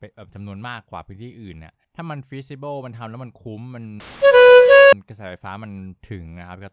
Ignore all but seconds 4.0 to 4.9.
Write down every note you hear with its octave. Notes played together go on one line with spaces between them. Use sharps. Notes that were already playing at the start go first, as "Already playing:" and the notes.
C#5
B4
C#5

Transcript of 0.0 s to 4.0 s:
จำนวนมากกว่าพื้นที่อื่นเนี่ยถ้ามัน feasible มันทำแล้วมันคุ้มมัน